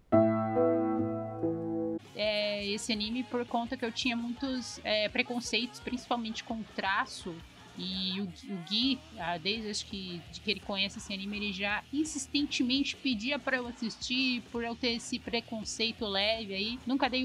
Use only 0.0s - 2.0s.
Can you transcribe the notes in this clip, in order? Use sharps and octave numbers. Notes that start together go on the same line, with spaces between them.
A2 E5
B3
A2
E3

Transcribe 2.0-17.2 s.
é, esse anime por conta que eu tinha muitos é, preconceitos, principalmente com o traço. E o, o Gui, ah, desde acho que, de que ele conhece esse anime, ele já insistentemente pedia pra eu assistir, por eu ter esse preconceito leve aí, nunca dei